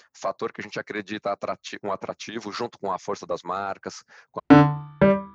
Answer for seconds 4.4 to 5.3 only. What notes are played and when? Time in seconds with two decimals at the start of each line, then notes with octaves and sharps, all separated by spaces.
4.50 D3
5.01 G3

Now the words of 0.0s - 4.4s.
fator que a gente acredita atrativo, um atrativo, junto com a força das marcas, com